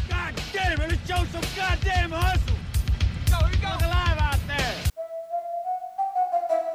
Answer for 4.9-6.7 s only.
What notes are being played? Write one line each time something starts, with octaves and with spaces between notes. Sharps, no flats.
E5
F5
F#5
G5
F#5
F5
E5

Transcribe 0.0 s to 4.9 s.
God damn it! Let's show some goddamn hustle. Go, we go. Look alive out there.